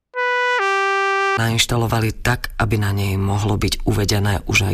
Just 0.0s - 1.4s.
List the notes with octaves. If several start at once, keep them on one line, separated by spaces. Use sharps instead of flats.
B4
G4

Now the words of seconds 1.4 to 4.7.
nainštalovali tak, aby na nej mohlo byť uvedené už